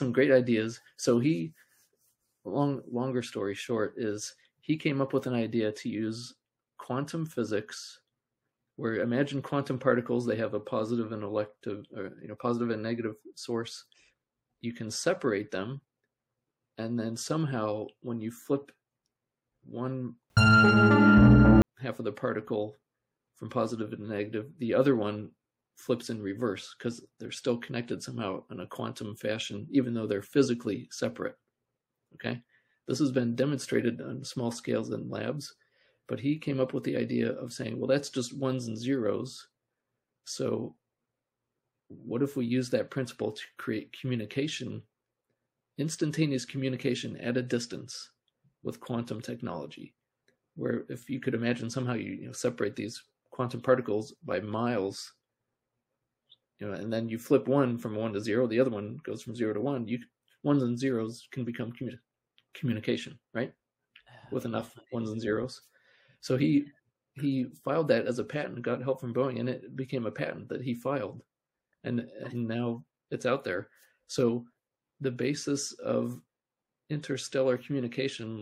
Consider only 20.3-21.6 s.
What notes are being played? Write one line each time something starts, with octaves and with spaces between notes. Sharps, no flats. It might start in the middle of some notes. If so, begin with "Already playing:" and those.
A2 F6
G#3
D4
B1
A2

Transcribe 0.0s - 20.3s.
some great ideas. So he long longer story short is he came up with an idea to use quantum physics where imagine quantum particles they have a positive and elective or, you know positive and negative source you can separate them and then somehow when you flip one